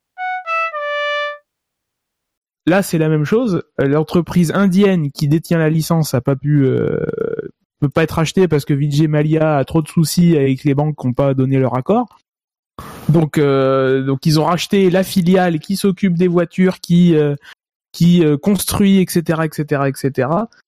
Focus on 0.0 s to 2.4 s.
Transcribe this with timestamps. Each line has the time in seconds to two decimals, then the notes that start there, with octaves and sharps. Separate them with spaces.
0.18 F#5
0.46 E5
0.75 D5